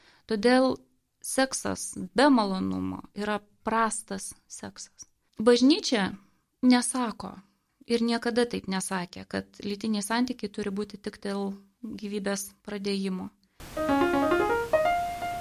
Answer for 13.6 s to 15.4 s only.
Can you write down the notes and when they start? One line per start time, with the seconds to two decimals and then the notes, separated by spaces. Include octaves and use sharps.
13.77 D#4
13.89 C#4
14.01 F4
14.13 C#4
14.22 D#4
14.31 F4
14.40 G#4
14.49 A#4
14.73 D#5
14.85 F5
15.22 F5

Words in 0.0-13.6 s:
Todėl seksas be malonumo yra prastas seksas. Bažnyčia nesako ir niekada taip nesakė, kad lytiniai santykiai turi būti tik dėl gyvybės pradėjimo.